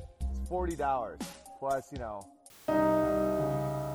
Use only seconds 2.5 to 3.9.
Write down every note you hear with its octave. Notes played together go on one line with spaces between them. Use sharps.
C2 D#4
C2
C#3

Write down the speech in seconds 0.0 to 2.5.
It's forty dollars plus, you know,